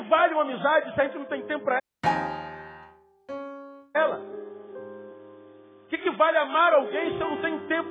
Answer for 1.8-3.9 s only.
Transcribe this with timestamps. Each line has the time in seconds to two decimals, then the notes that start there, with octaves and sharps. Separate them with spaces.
2.03 D#2 F3 D#4 G4 G#5
3.29 C#4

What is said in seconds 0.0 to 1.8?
vale uma amizade se a gente não tem tempo para